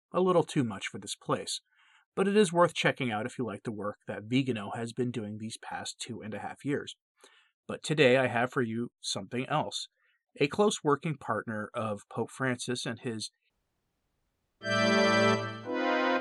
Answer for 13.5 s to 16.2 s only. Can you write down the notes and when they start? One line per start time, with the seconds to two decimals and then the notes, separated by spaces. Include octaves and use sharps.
14.63 A2 G3 A3 D5 E5 G6
15.65 C4 D#4 F4 B4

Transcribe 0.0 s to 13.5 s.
a little too much for this place, but it is worth checking out if you like the work that Vigano has been doing these past two and a half years. But today I have for you something else. A close working partner of Pope Francis and his